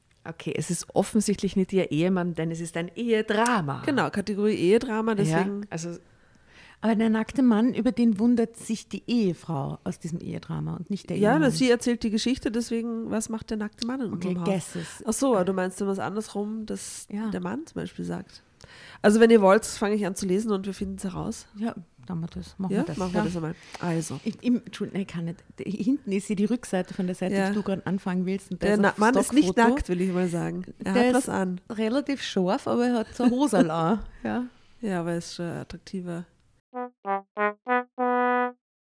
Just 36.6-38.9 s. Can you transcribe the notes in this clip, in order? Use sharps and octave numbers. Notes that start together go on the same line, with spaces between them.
B3
G3
G#3
B3
B3